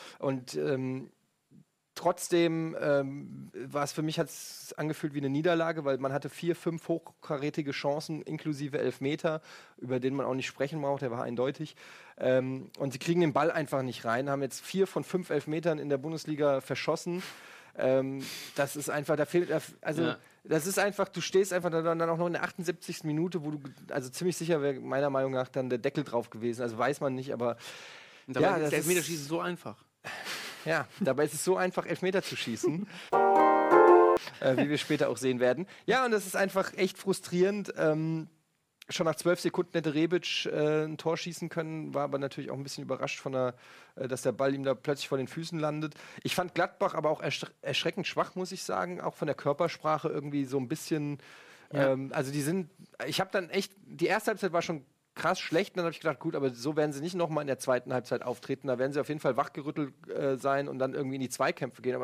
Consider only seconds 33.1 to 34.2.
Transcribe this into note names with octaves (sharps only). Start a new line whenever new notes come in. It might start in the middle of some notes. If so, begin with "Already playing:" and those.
G3 A#3 F#5
D#4 C5 C6
F4 G#4 A4 C5
F4 A4 C5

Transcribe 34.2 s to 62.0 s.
äh, wie wir später auch sehen werden. Ja, und das ist einfach echt frustrierend. Ähm, schon nach zwölf Sekunden hätte Rebic äh, ein Tor schießen können, war aber natürlich auch ein bisschen überrascht von der, äh, dass der Ball ihm da plötzlich vor den Füßen landet. Ich fand Gladbach aber auch ersch erschreckend schwach, muss ich sagen, auch von der Körpersprache irgendwie so ein bisschen. Ähm, also die sind, ich habe dann echt, die erste Halbzeit war schon krass schlecht, und dann habe ich gedacht, gut, aber so werden sie nicht nochmal in der zweiten Halbzeit auftreten, da werden sie auf jeden Fall wachgerüttelt äh, sein und dann irgendwie in die Zweikämpfe gehen, aber